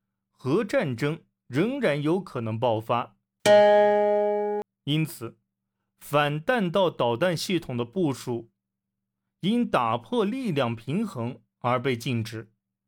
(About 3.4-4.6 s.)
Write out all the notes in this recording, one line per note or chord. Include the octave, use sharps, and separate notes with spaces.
G#3